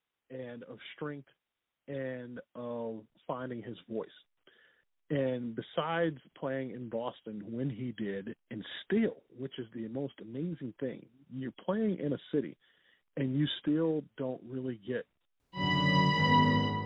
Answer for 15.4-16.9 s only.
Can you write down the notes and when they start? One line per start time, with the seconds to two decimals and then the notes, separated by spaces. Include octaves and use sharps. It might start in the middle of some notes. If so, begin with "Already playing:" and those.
15.56 F#1 F#2 D3 F#3 B5
16.14 G#1 F#2 D#3 G#3 B3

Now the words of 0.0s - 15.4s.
and of strength and of finding his voice. And besides playing in Boston when he did, and still, which is the most amazing thing, you're playing in a city and you still don't really get